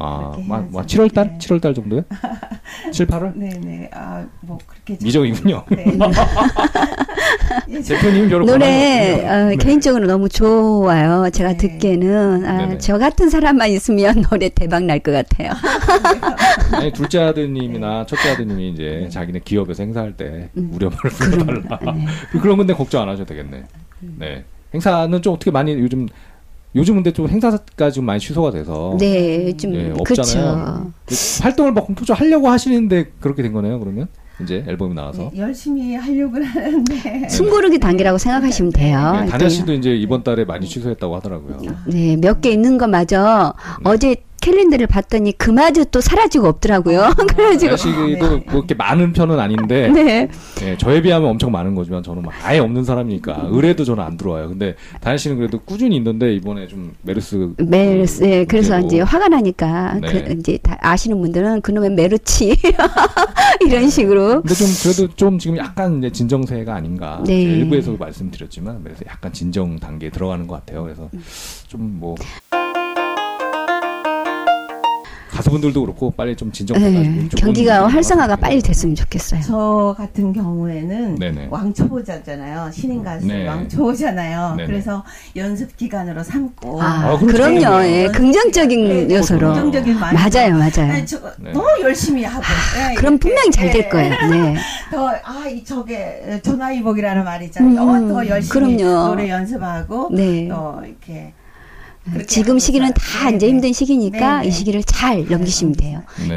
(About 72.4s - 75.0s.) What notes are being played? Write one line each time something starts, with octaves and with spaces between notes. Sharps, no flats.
D#3 C4 D#4 F4
F4
D#3 C4 D#4 F4
G#4
D#3 A#3 D#4 C5
D#4
F4
D#3 A#3 D#4 F4
D#4
D#3 A#3 D#4 F4
F5
D#3 A#3
A#5